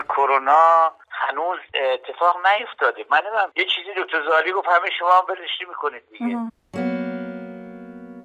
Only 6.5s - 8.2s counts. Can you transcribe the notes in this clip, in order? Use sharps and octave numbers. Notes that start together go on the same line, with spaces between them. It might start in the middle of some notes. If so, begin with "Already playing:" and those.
F#3 A#3 B3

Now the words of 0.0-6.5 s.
کرونا هنوز اتفاق نیفتاده. من یه چیزی دکتر زالی گفت همه شما هم برشتی می‌کنید دیگه.